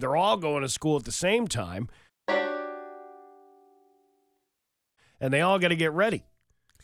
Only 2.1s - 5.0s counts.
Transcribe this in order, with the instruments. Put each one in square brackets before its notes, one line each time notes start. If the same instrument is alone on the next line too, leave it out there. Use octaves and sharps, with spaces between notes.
[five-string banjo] D4 F#4 G4 C#5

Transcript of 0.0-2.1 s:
They're all going to school at the same time,